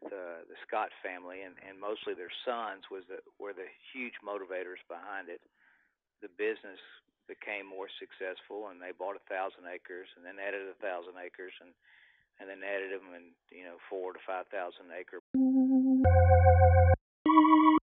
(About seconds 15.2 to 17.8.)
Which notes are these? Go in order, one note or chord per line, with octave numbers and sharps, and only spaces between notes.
C4
F2 C5 F#5
D#4 B5 C#6